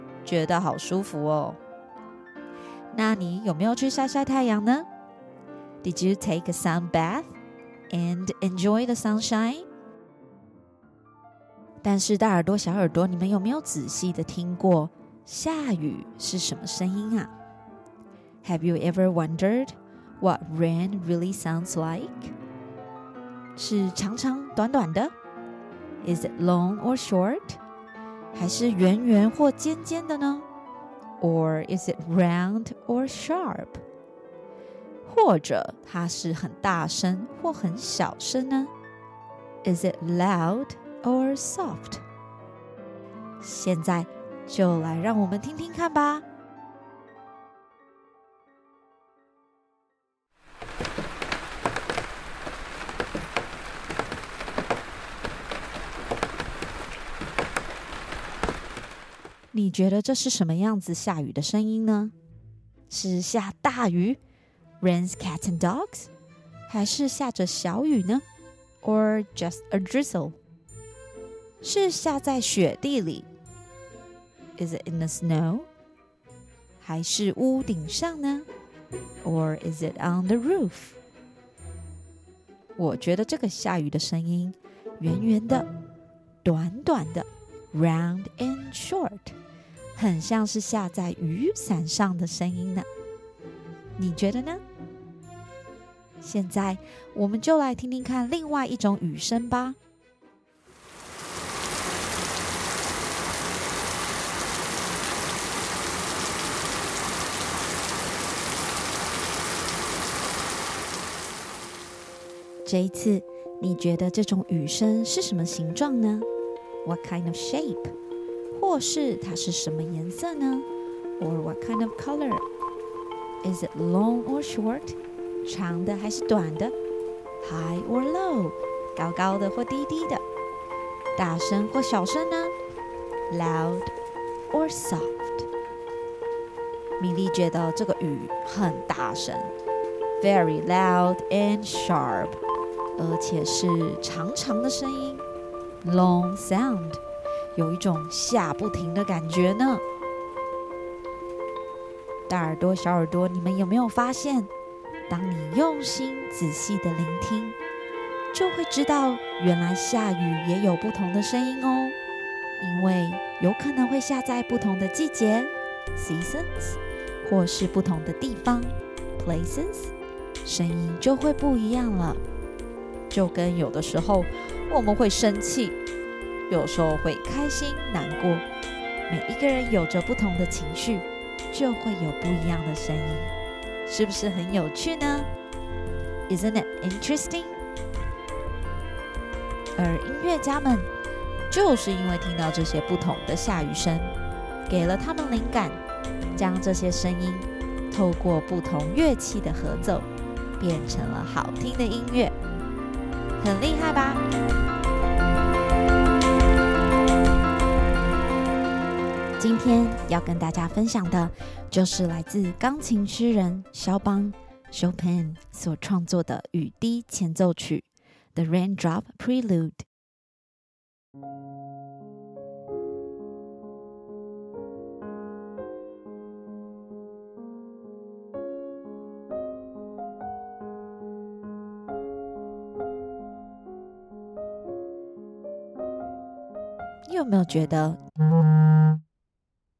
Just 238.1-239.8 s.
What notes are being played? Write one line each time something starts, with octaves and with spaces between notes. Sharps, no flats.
D#3
E3
D#3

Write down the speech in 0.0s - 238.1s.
觉得好舒服哦。那你有没有去晒晒太阳呢？Did you take a sun bath and enjoy the sunshine？但是大耳朵、小耳朵，你们有没有仔细的听过下雨是什么声音啊？Have you ever wondered what rain really sounds like？是长长短短的？Is it long or short？还是圆圆或尖尖的呢？Or is it round or sharp？或者它是很大声或很小声呢？Is it loud or soft？现在就来让我们听听看吧。你觉得这是什么样子下雨的声音呢？是下大雨，rains cats and dogs，还是下着小雨呢？Or just a drizzle？是下在雪地里？Is it in the snow？还是屋顶上呢？Or is it on the roof？我觉得这个下雨的声音，圆圆的，短短的，round and short。很像是下在雨伞上的声音呢，你觉得呢？现在我们就来听听看另外一种雨声吧。这一次，你觉得这种雨声是什么形状呢？What kind of shape？或是它是什么颜色呢？Or what kind of color? Is it long or short? 长的还是短的？High or low? 高高的或低低的？大声或小声呢？Loud or soft? 米粒觉得这个雨很大声，very loud and sharp，而且是长长的声音，long sound。有一种下不停的感觉呢。大耳朵、小耳朵，你们有没有发现，当你用心仔细的聆听，就会知道原来下雨也有不同的声音哦。因为有可能会下在不同的季节 （seasons） 或是不同的地方 （places），声音就会不一样了。就跟有的时候我们会生气。有时候会开心、难过，每一个人有着不同的情绪，就会有不一样的声音，是不是很有趣呢？Isn't it interesting？而音乐家们就是因为听到这些不同的下雨声，给了他们灵感，将这些声音透过不同乐器的合奏，变成了好听的音乐，很厉害吧？今天要跟大家分享的，就是来自钢琴诗人肖邦 Chopin 所创作的雨滴前奏曲《The Raindrop Prelude》。有没有觉得？